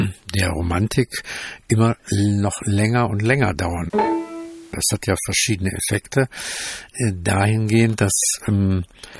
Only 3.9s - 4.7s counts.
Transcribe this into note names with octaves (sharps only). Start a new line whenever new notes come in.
G#3
A4
E4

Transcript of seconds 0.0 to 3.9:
der Romantik immer noch länger und länger dauern.